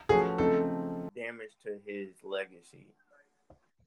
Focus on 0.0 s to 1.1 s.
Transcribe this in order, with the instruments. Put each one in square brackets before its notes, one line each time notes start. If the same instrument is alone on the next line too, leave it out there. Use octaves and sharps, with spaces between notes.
[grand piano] F3 A3 C#4 F#4 B4 [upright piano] G#4
[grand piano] C#3 F3 A3 C4 D#4 [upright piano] A4